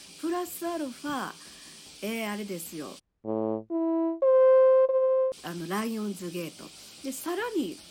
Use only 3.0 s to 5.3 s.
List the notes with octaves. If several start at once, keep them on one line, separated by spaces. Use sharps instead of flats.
A2
E4
C5
C5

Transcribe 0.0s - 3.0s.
プラスアルファ、えー、あれですよ。